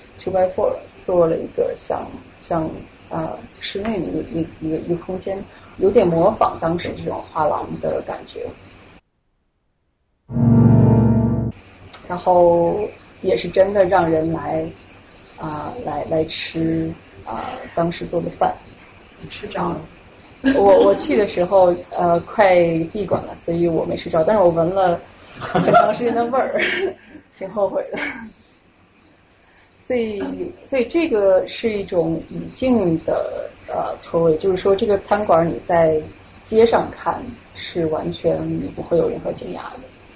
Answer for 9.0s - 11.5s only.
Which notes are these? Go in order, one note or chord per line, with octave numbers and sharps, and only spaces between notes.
C#2 G2 A#2 E3 A3 A#3